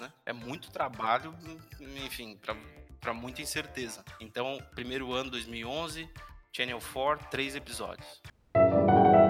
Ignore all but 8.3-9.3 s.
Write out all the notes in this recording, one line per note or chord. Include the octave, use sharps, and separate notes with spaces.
F#2 E5
E3 G3 D5
F#2 F#5
G5
E3 G3 F#5
E5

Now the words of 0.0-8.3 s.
né? É muito trabalho, enfim, para muita incerteza. Então, primeiro ano, 2011, Channel 4, três episódios.